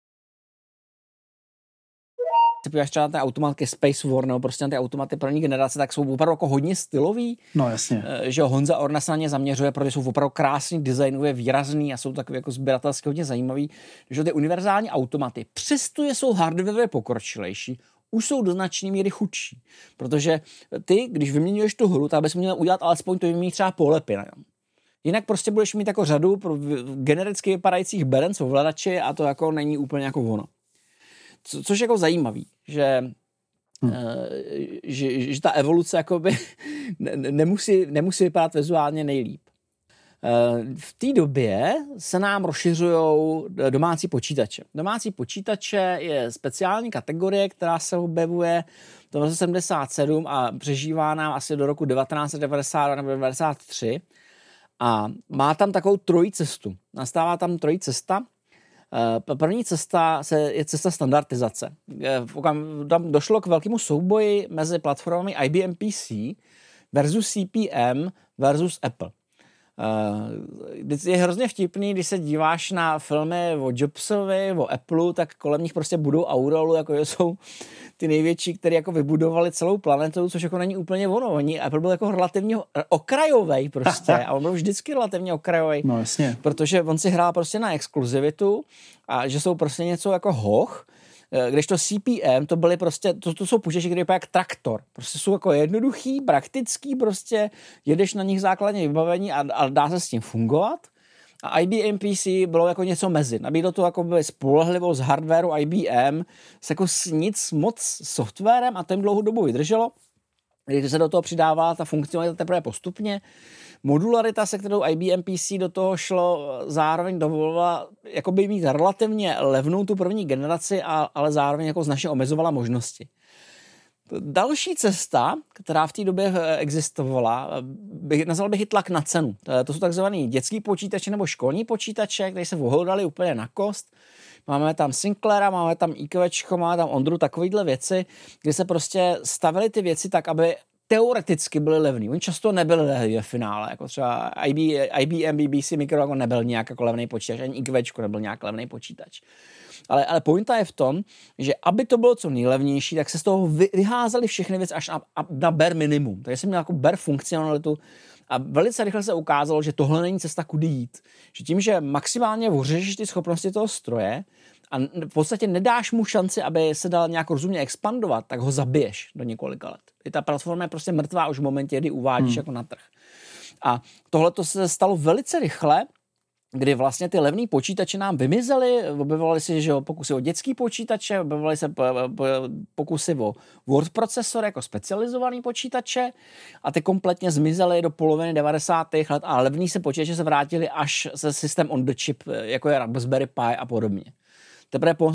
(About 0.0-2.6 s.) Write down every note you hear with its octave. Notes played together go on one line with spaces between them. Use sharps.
B4
E5
A#5